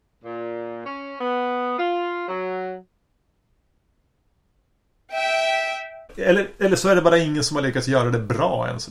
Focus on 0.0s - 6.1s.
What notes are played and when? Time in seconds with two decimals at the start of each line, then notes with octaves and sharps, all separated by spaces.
0.24 A#2
0.85 C#4
1.21 B3
1.79 F4
2.28 F#3
5.13 E5 G5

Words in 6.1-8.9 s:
Eller, eller så är det bara ingen som har lyckats göra det bra än så